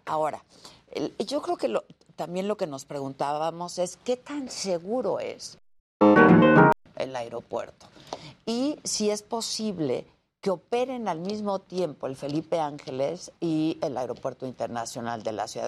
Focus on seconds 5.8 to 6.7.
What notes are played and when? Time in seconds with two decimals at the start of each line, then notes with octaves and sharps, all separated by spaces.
6.01 G#2 A4
6.16 D#2 G3 A#3 B3 F#4
6.28 A2 F3 F#3
6.42 C5
6.56 F2 D3 E3 G#3 G4 A#4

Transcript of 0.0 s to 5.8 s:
Ahora, el- yo creo que lo- también lo que nos preguntábamos es qué tan seguro es